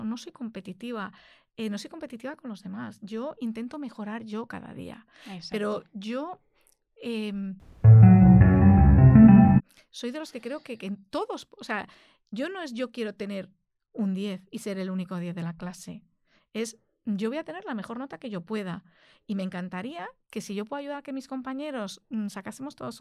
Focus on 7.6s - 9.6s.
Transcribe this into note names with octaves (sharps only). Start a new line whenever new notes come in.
A2
F#3
C2
F#2
G3
C#2
C3
A3
G3
F#1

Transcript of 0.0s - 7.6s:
No soy competitiva, eh, no soy competitiva con los demás. Yo intento mejorar yo cada día. Exacto. Pero yo eh,